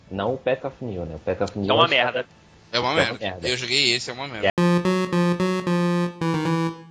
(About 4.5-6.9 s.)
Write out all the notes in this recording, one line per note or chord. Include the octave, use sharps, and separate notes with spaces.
F3
F#3
F3
F#3
F3
E3
D#3
E3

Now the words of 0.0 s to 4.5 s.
Não o Path of New, né? O Path of New É uma merda. É uma É uma merda. merda. Eu joguei esse, é uma É merda.